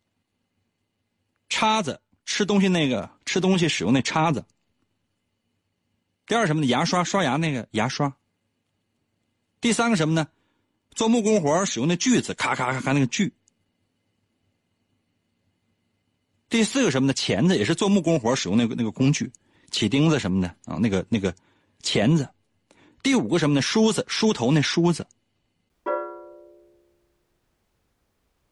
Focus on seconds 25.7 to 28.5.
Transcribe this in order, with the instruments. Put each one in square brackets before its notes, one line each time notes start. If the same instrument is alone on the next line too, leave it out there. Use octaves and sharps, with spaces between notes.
[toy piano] F4 G#4 B4 C5 D5 F#5